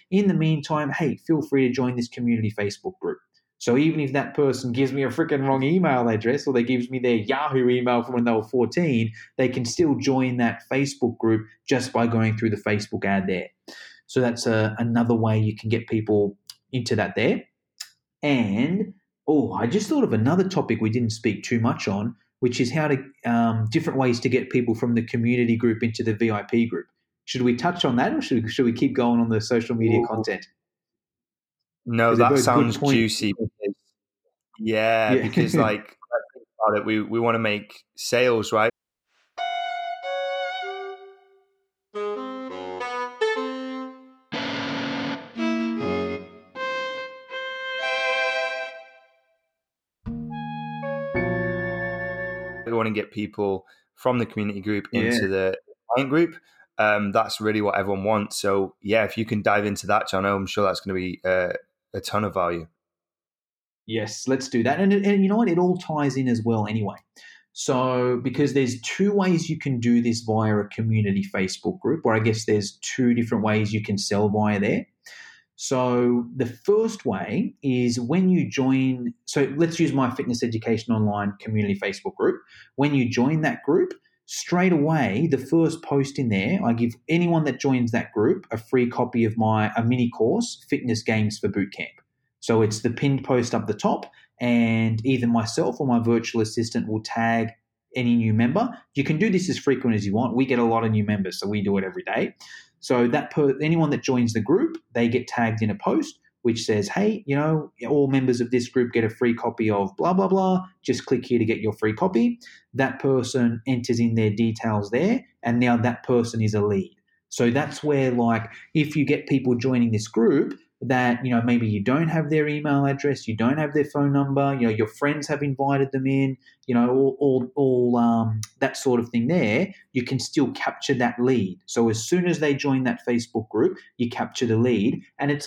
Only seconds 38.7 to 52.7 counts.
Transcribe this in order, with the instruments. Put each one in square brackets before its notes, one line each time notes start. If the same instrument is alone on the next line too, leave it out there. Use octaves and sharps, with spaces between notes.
[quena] F5 [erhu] F#5
[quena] C#5 [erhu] F#5
[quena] G4
[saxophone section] G#3
C4
F#2
B3
A4
C4
[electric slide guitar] A#3 C#4 D4 B4 C5 E5
[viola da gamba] A#3 E4
F#2 G#4
[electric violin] C5
[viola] C5
[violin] E5 G5
[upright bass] D#3 A#3
[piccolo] G#5
[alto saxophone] C#5
[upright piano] B1 F3 C#7 [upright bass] A#2 [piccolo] A6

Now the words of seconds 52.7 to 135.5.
We want to get people from the community group into yeah. the client group. Um, that's really what everyone wants. So yeah, if you can dive into that, John, I'm sure that's going to be uh, a ton of value. Yes, let's do that. And, and you know what? It all ties in as well, anyway. So, because there's two ways you can do this via a community Facebook group, or I guess there's two different ways you can sell via there. So the first way is when you join. So let's use my fitness education online community Facebook group. When you join that group, straight away, the first post in there, I give anyone that joins that group a free copy of my a mini course, Fitness Games for Bootcamp. So it's the pinned post up the top, and either myself or my virtual assistant will tag any new member. You can do this as frequent as you want. We get a lot of new members, so we do it every day. So that per, anyone that joins the group, they get tagged in a post which says, "Hey, you know, all members of this group get a free copy of blah blah blah. Just click here to get your free copy." That person enters in their details there, and now that person is a lead. So that's where, like, if you get people joining this group, that you know maybe you don't have their email address you don't have their phone number you know your friends have invited them in you know all all, all um, that sort of thing there you can still capture that lead. So as soon as they join that facebook group you capture the lead and it's